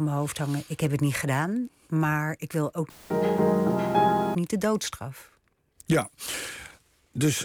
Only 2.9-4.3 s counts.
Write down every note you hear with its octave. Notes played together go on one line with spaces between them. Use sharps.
F#2 D#3 G#3 A#4
G#4
F#2 D#3 G#3 A#4
C2 C3 F3 G#3
C2 C3 F3 G#3 G#5